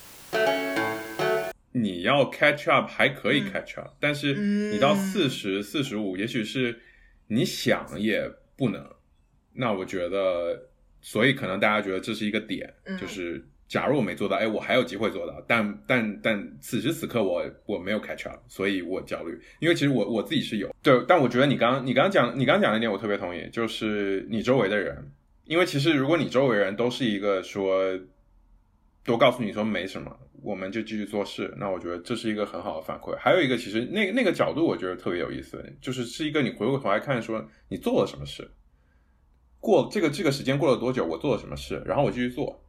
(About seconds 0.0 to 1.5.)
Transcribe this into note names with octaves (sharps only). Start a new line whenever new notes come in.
F#3 A3
C#4
A2
F#3 A3